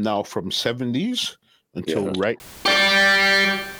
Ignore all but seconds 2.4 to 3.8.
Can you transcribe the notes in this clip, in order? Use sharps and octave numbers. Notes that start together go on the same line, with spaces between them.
G4 D5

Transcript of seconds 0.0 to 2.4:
now from 70s until Yeah. right